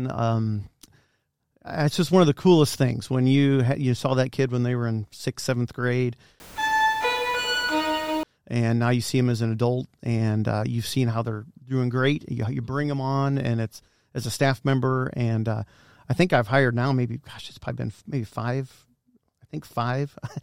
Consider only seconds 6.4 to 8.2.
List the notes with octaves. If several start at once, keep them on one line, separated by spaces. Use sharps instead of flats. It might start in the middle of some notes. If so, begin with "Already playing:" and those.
A5
B4
F#6
D#4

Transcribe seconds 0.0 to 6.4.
Wow. Um, it's just one of the coolest things when you you saw that kid when they were in sixth, seventh grade,